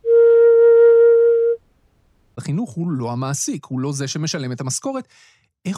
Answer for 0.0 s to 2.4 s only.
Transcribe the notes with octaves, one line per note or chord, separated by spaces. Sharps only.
A#4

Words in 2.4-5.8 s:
החינוך הוא לא המעסיק, הוא לא זה שמשלם את המשכורת. איך